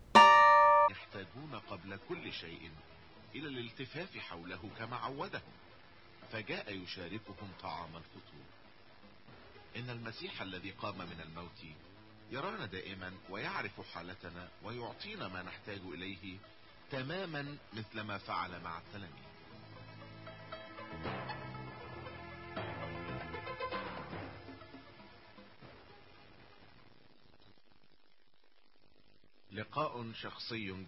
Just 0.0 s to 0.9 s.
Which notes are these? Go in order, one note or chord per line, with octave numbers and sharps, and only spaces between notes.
D5 A#5